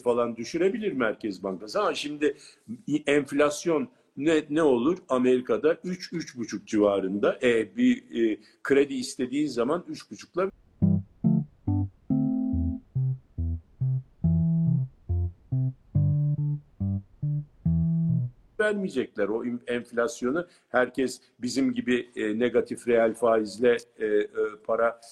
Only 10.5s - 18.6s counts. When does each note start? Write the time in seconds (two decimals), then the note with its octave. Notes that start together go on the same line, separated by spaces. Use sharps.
10.82 G2 E3 G3
11.24 D3 F3 A3
11.67 G2 B3 D4
12.10 D3 A3 C4
12.53 E2
12.95 C3
13.38 E2
13.81 C3
14.24 F2 E3
14.67 C3
15.09 F2
15.52 C3
15.95 G2 D3
16.38 D3
16.80 G2
17.23 D3
17.65 E2 E3
18.09 B2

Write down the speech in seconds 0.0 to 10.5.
falan düşürebilir Merkez Bankası ama şimdi enflasyon ne, ne olur? Amerika'da 3-3,5 civarında. E, bir e, kredi istediğin zaman 3,5'la